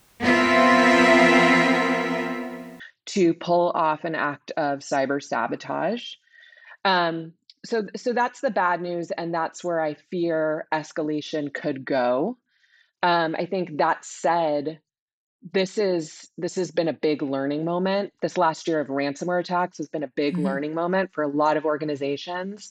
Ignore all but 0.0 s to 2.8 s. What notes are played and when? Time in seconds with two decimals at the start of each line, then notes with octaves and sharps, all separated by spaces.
0.20 F3 B3 C4 F4 A#4 E5